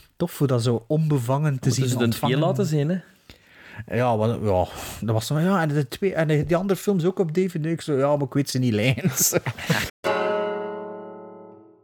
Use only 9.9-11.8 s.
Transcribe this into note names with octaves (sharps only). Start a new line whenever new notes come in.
A2 F#3 G#3